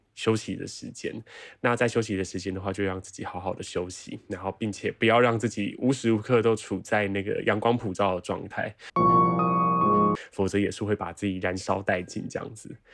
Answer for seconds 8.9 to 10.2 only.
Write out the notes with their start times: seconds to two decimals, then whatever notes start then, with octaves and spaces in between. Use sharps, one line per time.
8.96 C2 A#2 F3 C#6
9.39 D#6
9.81 G#2 F3 G#3 C#6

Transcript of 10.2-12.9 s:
否则也是会把自己燃烧殆尽这样子。